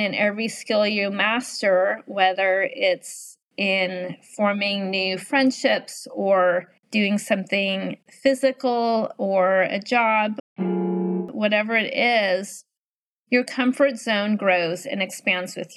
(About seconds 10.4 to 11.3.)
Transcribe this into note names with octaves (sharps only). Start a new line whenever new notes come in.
F#3 A3 E4 F4 G#4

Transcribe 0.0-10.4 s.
and every skill you master, whether it's in forming new friendships or doing something physical or a job,